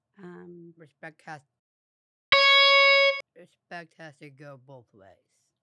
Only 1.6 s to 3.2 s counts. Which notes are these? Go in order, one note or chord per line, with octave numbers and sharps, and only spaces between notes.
C#5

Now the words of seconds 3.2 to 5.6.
respect has to go both ways.